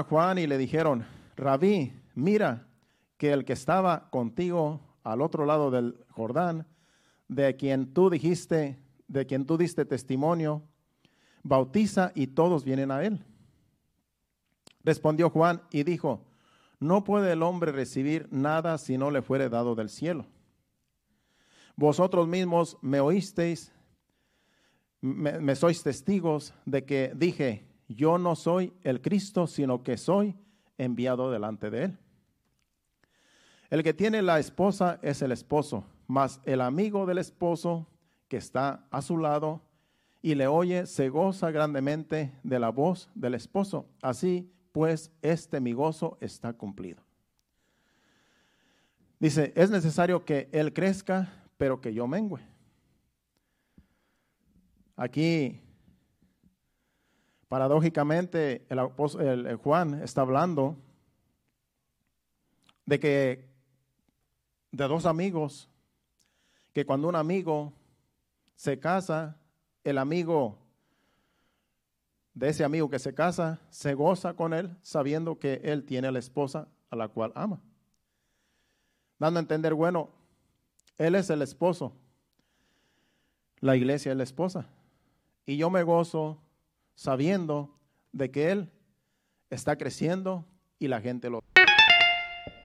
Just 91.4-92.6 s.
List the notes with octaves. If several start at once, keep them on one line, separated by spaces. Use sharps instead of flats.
F#4
G#5
A5
F5
F5